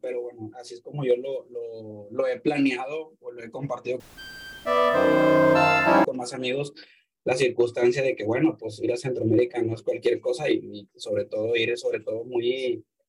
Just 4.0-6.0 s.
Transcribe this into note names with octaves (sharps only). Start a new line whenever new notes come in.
G6
B3 D5 E5
F#2 D#3 C5
F5 A5 E6
F3 G3 C#4 D#4 E4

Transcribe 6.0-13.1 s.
con más amigos, la circunstancia de que, bueno, pues ir a Centroamérica no es cualquier cosa y, y sobre todo ir, sobre todo muy,